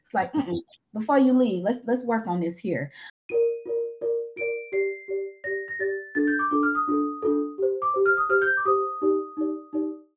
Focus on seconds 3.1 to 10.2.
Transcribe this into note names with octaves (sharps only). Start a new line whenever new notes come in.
F4 A#4 D5 D#7
F4 A#4 D5
F4 A#4 D5
F4 A#4 D5 D7
G4 D5 C7
G4 D5
G4 D5 A#6
A#6
G4 D5 A6
D4 F4 A4 A6
G6
D6
D4 F4 A4 D6
F6
D#6
D4 F4 A4
D4 F4 A4
G4 C5
D6
G4 C5
F6
D#6
G4 C5 F6
G6
D6
G4 C5 D#6
D#4 G4 D5
D#4 G4 D5
D#4 G4 D5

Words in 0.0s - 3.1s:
It's like before you leave, let's let's work on this here.